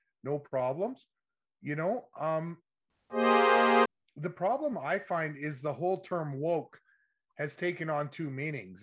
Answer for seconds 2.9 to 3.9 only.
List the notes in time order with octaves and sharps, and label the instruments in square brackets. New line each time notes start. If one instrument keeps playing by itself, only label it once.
[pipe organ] A#3 G4 G#4 C5 D#5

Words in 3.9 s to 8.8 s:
the problem I find is the whole term woke has taken on two meanings.